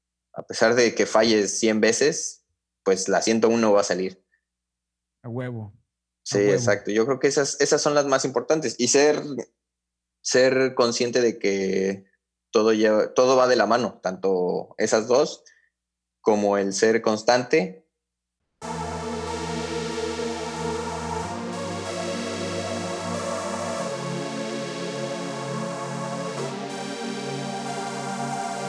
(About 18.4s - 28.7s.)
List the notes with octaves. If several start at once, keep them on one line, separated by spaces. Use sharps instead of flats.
E2 E3 A#3 A4
A#4
A#4
A#4
G2 F3 A#3 A#4
C#5
E5
D5
C#3 F3 A3 C#5
C#3 G3 A#3 E5
G5
F5
F5